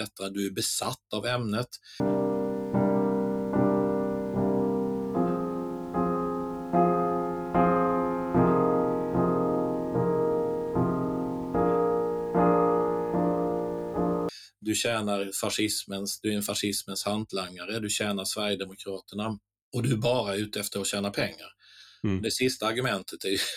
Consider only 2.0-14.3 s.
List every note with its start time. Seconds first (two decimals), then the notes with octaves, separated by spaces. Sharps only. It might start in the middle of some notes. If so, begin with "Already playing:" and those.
Already playing: C3 G3 A#3 D4
2.73 C3 G3 A#3 D4
3.53 C3 G3 A#3 D4
4.33 C3 G3 A#3 D4
5.14 F3 C4 F4 G#4
5.94 F3 C4 F4 G#4
6.73 F3 C4 F4 G#4
7.54 F3 C4 F4 G#4
8.34 C3 F3 A#3 D#4 G#4
9.13 C3 F3 A#3 D#4 G#4
9.94 C3 F3 A#3 D#4 G#4
10.74 C3 F3 A#3 D#4 G#4
11.54 F3 A#3 D4 G#4
12.34 F3 A#3 D4 G#4
13.13 F3 A#3 D4 G#4
13.94 F3 A#3 D4 G#4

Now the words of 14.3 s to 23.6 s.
du tjänar fascismens, du är en fascismens hantlangare, du tjänar Sverigedemokraterna och du är bara ute efter att tjäna pengar. Mm. Det sista argumentet är ju